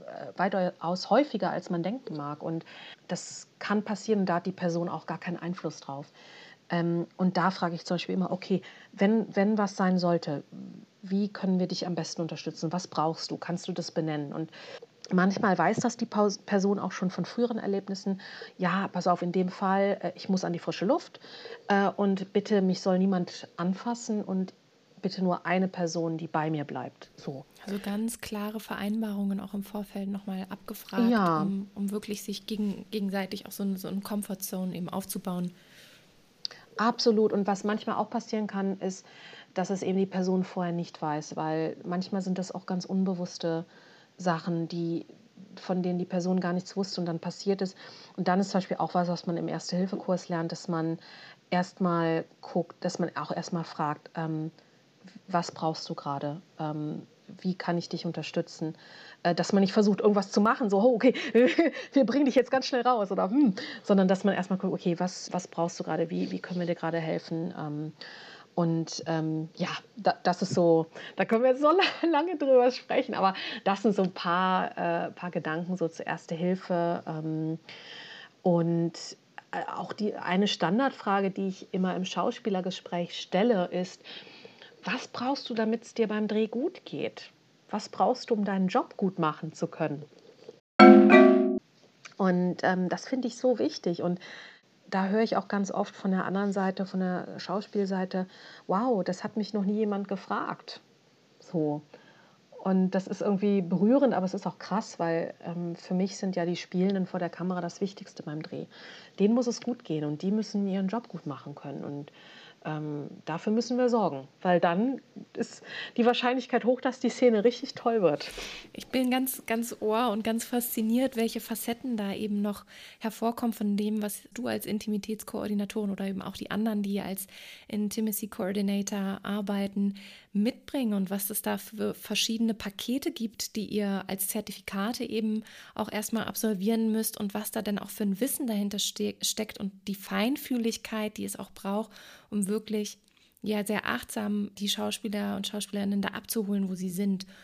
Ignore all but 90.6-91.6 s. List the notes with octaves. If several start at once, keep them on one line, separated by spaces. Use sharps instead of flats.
G#3 A3 C4 F4 C5 F#5
A#3 C4 F#4 D#5 E5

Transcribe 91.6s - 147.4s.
Und ähm, das finde ich so wichtig. Und da höre ich auch ganz oft von der anderen Seite, von der Schauspielseite, wow, das hat mich noch nie jemand gefragt. So. Und das ist irgendwie berührend, aber es ist auch krass, weil ähm, für mich sind ja die Spielenden vor der Kamera das Wichtigste beim Dreh. Denen muss es gut gehen und die müssen ihren Job gut machen können. Und ähm, dafür müssen wir sorgen, weil dann ist die Wahrscheinlichkeit hoch, dass die Szene richtig toll wird. Ich bin ganz, ganz ohr und ganz fasziniert, welche Facetten da eben noch hervorkommen von dem, was du als Intimitätskoordinatorin oder eben auch die anderen, die als Intimacy Coordinator arbeiten, mitbringen und was es da für verschiedene Pakete gibt, die ihr als Zertifikate eben auch erstmal absolvieren müsst und was da denn auch für ein Wissen dahinter ste steckt und die Feinfühligkeit, die es auch braucht, um wirklich ja sehr achtsam die Schauspieler und Schauspielerinnen da abzuholen, wo sie sind